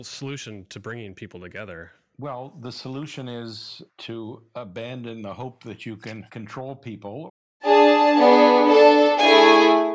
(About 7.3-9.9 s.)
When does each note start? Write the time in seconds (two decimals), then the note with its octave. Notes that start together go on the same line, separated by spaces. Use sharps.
7.64 D4 G#4 A5
8.16 B3 D4 G#4
8.67 D4 A4 A5
9.19 A3 E4 G#4 G#5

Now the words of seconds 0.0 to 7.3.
solution to bringing people together? Well, the solution is to abandon the hope that you can control people